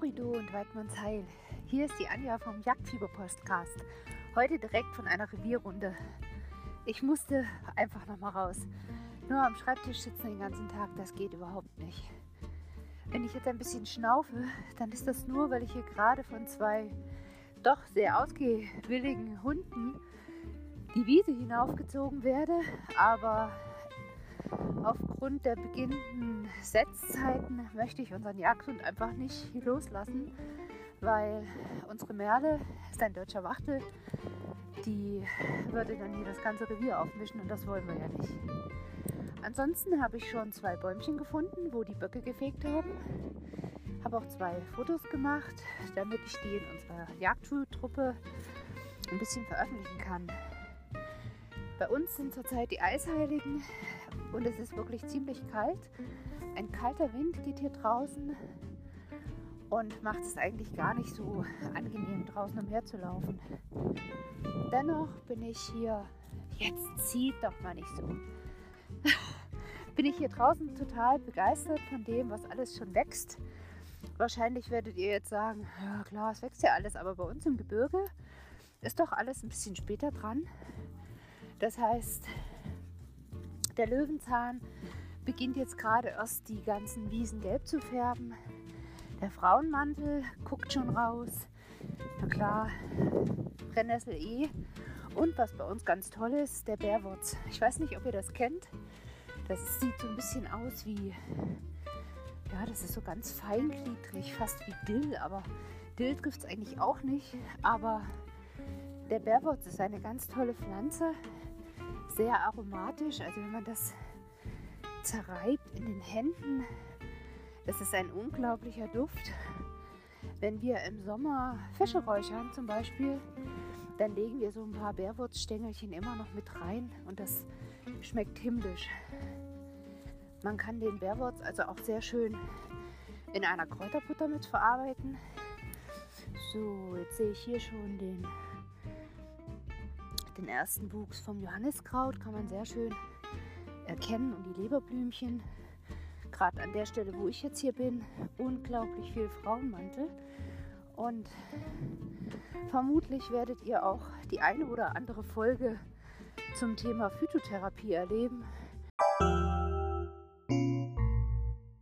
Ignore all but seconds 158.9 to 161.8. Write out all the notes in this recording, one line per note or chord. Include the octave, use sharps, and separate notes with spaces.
D5 E5 G5 G#5 B5 D6
D#2 F3 F4 G4 G5 E6
B2 C#4 F4
A#1 A2